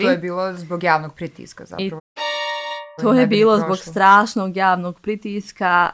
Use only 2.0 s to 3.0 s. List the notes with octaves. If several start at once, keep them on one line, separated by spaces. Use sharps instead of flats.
D5 A#5 C#6